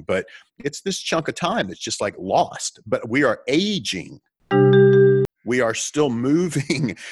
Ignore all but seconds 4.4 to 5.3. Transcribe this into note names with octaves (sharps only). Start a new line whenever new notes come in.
C3 G3 D4 G4
G4
G4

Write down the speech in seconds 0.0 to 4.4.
but it's this chunk of time that's just like lost. But we are aging.